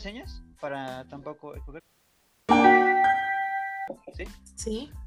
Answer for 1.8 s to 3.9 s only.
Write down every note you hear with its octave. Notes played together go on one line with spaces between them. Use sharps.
A#3 D4 G5
F#4 G5 B6
G6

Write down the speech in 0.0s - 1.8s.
señas? Para tampoco.